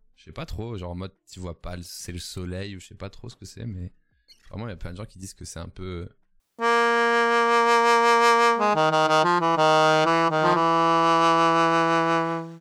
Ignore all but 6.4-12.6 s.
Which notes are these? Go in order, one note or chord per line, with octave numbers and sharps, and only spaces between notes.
A#3
G#3
D#3
D#3
D#3
F3
E3
D#3
E3
D#3
F3
E3